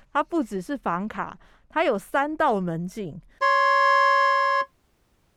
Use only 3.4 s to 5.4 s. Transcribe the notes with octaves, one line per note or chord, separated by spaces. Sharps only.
C#5 C6